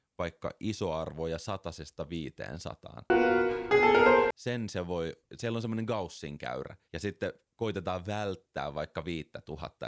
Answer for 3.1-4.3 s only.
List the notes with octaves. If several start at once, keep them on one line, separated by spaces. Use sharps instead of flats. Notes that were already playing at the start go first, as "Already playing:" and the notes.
Already playing: F4 F#4 A#4 B4
G#4
A4
A#4
C5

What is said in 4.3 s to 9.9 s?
Sen se voi, siellä on semmoinen Gaussin käyrä ja sitten koitetaan välttää vaikka viittä tuhatta,